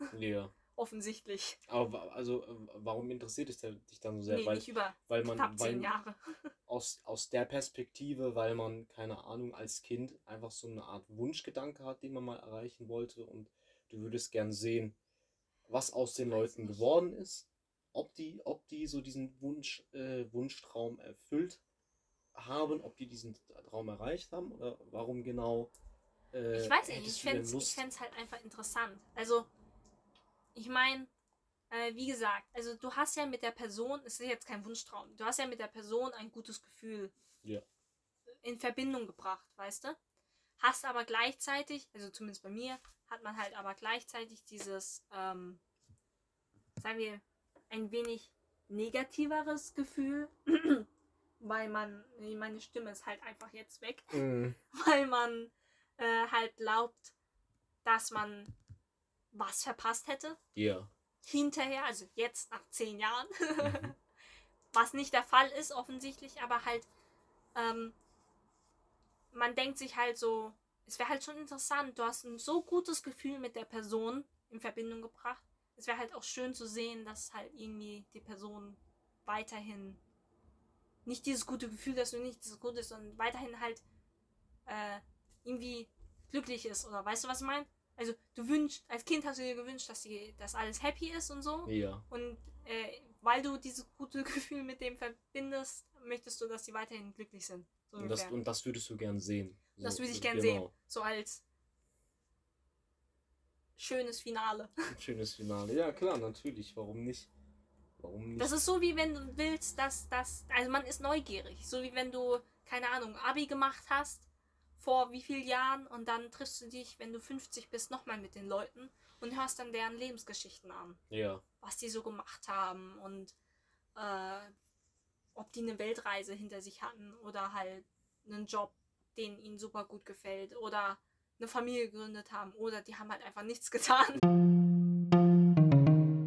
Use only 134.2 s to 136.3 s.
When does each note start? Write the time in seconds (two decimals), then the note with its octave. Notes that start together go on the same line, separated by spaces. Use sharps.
134.23 F3
135.12 F3
135.57 D#3
135.72 C#3
135.87 D#3